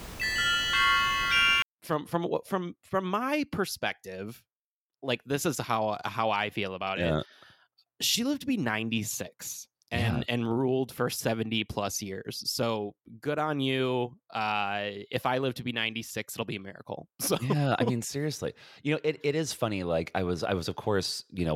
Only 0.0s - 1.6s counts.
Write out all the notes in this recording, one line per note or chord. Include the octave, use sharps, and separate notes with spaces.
A6 B6 E7
F6 A6 F#7
C#6 G6 C7 E7 F#7
F6 G6 D7 F7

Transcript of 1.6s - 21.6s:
from from from from my perspective like this is how how i feel about Yeah. it she lived to be 96 and Yeah. and ruled for 70 plus years. So good on you. Uh if i live to be 96 it'll be a miracle. So yeah i mean seriously. You know it, it is funny like i was i was of course you know